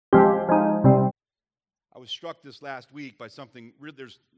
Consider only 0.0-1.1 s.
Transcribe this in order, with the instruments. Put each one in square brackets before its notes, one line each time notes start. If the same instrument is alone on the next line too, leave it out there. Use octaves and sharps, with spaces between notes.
[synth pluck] F3 G#3 C4 G4
F3 G#3 D#4
C3 G3 C4